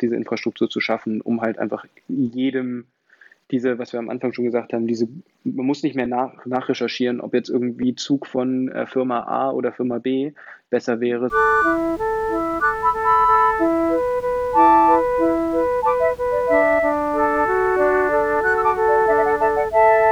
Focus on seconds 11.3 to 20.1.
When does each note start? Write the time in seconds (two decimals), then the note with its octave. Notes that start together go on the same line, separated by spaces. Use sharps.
11.31 A4 D6 F#6
11.64 E4
11.97 A4
12.29 E4
12.61 A4 D6 F#6
12.82 B5 E6
12.93 A4
13.04 B5 E6
13.26 A4
13.58 E4
13.90 B4
14.22 B4
14.54 E4 A5 D6
14.87 B4
15.19 E4
15.52 B4
15.84 B4 A5 D6
16.00 E5
16.17 B4
16.33 D5
16.49 D4 E5
16.81 D4
17.13 A4
17.45 F#4
17.78 D4 D5
18.10 A4 D5
18.43 F#4 F#6
18.55 E6
18.64 A5 D6
18.75 A4
18.86 D5
19.07 D4 E5
19.17 E5
19.23 D5 F#5
19.40 A4 E5 A5
19.56 D5 F#5
19.72 A4 E5 A5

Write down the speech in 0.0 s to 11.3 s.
diese Infrastruktur zu schaffen, um halt einfach jedem diese, was wir am Anfang schon gesagt haben, diese, man muss nicht mehr nach, nachrecherchieren, ob jetzt irgendwie Zug von äh, Firma A oder Firma B besser wäre,